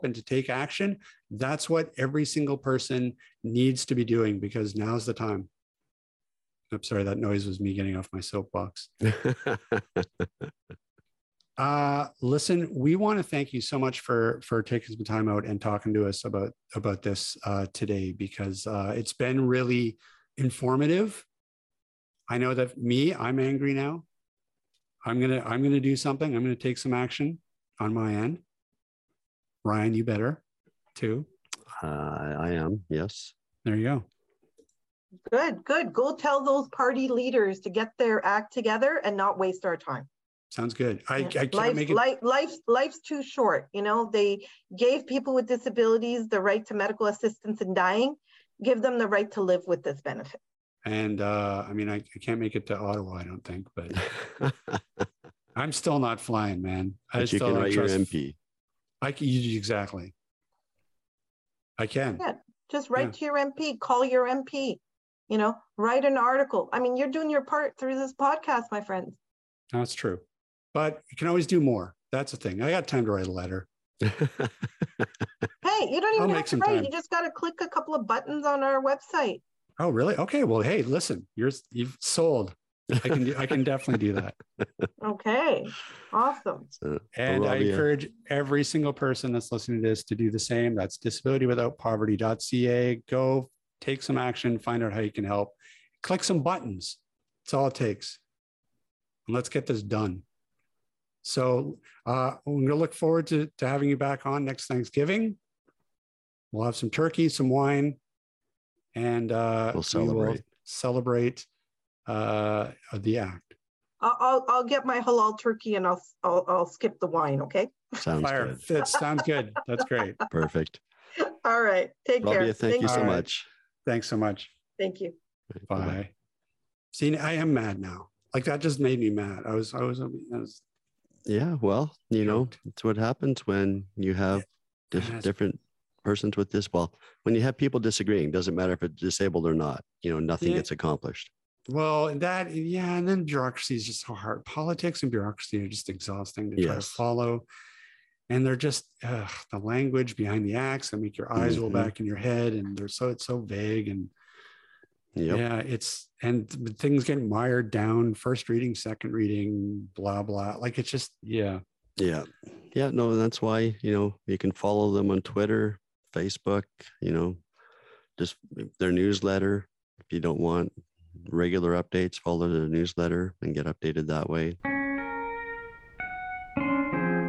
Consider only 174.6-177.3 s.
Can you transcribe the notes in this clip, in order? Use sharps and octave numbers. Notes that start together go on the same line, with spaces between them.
C#4
A#4
F#5
C#4 D4 C6
F3 C4 G#4 C5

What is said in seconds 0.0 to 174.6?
and to take action. That's what every single person needs to be doing because now's the time. I'm sorry that noise was me getting off my soapbox. Uh listen we want to thank you so much for for taking some time out and talking to us about about this uh today because uh it's been really informative i know that me i'm angry now I'm gonna I'm gonna do something. I'm gonna take some action on my end. Ryan, you better too. Uh, I am. Yes. There you go. Good, good. Go tell those party leaders to get their act together and not waste our time. Sounds good. I, yeah. I can't life, make it. Life, life's, life's too short. You know, they gave people with disabilities the right to medical assistance in dying. Give them the right to live with this benefit. And uh, I mean, I, I, can't make it to Ottawa, I don't think, but I'm still not flying, man. But I you can write your MP. I can exactly. I can. Yeah, just write yeah. to your MP, call your MP, you know, write an article. I mean, you're doing your part through this podcast, my friends. That's true. But you can always do more. That's the thing. I got time to write a letter. hey, you don't even I'll have to write. Time. You just got to click a couple of buttons on our website. Oh, really? Okay. Well, hey, listen, you're you've sold. I can I can definitely do that. Okay. Awesome. So, and I encourage every single person that's listening to this to do the same. That's disabilitywithoutpoverty.ca. Go take some action, find out how you can help. Click some buttons. That's all it takes. And let's get this done. So uh, we're going to look forward to, to having you back on next Thanksgiving. We'll have some turkey, some wine, and uh, we'll celebrate. We will celebrate uh, the act. I'll, I'll get my halal turkey and I'll, I'll, I'll skip the wine. Okay. Sounds Fire. good. That sounds good. That's great. Perfect. All right. Take Rabia, care. Thank, thank you so right. much. Thanks so much. Thank you. Bye. Bye. See, I am mad now. Like that just made me mad. I was, I was, I was yeah. Well, you know, it's what happens when you have different persons with this well when you have people disagreeing doesn't matter if it's disabled or not you know nothing yeah. gets accomplished well that yeah and then bureaucracy is just so hard politics and bureaucracy are just exhausting to try yes. to follow and they're just ugh, the language behind the acts that make your eyes mm-hmm. roll back in your head and they're so it's so vague and yep. yeah it's and things get mired down first reading second reading blah blah like it's just yeah yeah yeah no that's why you know you can follow them on twitter Facebook, you know, just their newsletter. If you don't want regular updates, follow the newsletter and get updated that way.